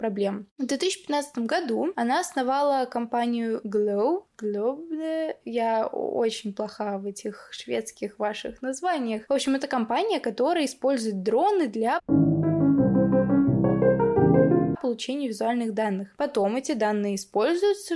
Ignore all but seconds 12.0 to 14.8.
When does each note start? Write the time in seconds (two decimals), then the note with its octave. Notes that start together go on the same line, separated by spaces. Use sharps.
12.09 G#1 G#2 E3 C#4
12.43 E4
12.60 C#4
12.77 C2 C3 E3 C4
12.95 C4
13.12 C4
13.29 C#4
13.47 C2 C3 E3
13.64 C#5
13.82 C5
13.99 A#4
14.16 E1 E2 C#3 E3 G4
14.34 C5
14.51 F4